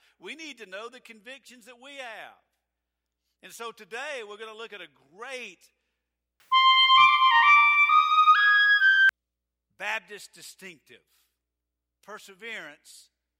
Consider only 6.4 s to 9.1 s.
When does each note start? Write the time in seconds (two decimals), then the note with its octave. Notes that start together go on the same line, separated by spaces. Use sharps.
6.52 C6
6.97 D6
7.09 C6
7.21 C6
7.31 A#5
7.43 D6
7.89 D#6
8.35 G#6
8.80 G6